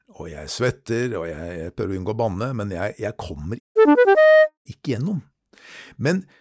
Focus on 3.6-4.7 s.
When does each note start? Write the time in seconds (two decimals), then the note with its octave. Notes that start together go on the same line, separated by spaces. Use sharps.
3.77 A4
3.87 D4
3.96 B4
4.06 G4
4.16 D#5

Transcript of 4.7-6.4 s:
ikke gjennom. Men,